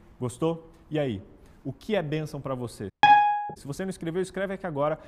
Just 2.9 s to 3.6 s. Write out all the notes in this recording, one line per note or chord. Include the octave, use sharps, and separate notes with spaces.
G#5